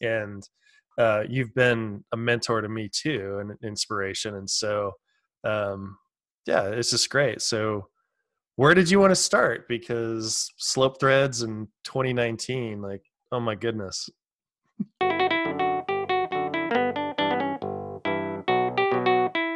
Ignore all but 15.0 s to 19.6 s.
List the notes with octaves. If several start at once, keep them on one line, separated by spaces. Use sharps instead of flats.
G1 F#4
E4
F#4
E4
F#2 D3
F#4
G1 G4
F#4
F#2 D3 F#4
E4
A#3
G1 B3
D4
G2 E3 D4
B3
C#4
G1
G2 E3 E4
B1 F#4
G4
B2 F#3
F#4
E4